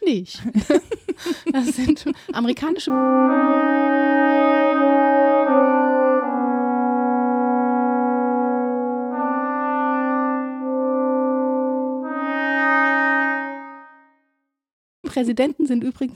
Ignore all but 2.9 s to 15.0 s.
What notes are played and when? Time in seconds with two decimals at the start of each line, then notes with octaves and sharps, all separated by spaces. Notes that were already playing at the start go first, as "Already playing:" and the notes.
Already playing: C4 D4
3.28 C#4 D#4
4.74 C#4 D#4
5.47 C4 D4
6.20 B3 C#4
9.12 C4 D4
10.58 C4 D4
12.04 C#4 D#4